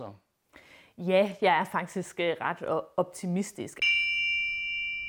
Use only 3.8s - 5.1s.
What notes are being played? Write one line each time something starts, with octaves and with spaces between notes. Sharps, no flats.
D7 F7 F#7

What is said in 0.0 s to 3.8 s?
Øh, øh, Ja, jeg er faktisk øh, ret optimistisk.